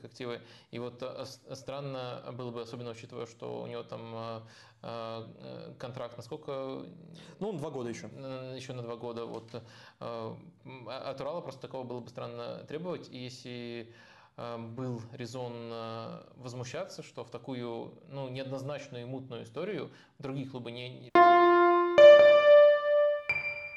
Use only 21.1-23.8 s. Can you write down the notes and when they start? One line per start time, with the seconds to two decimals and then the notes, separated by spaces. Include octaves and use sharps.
21.15 F4
21.98 D5
22.19 D5
23.29 D7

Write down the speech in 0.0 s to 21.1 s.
как активы. И вот э, странно было бы, особенно учитывая, что у него там контракт на сколько? Ну, два года еще. Еще на два года. Вот. От Урала просто такого было бы странно требовать. И если Э, был резон э, возмущаться, что в такую ну, неоднозначную и мутную историю другие клубы не,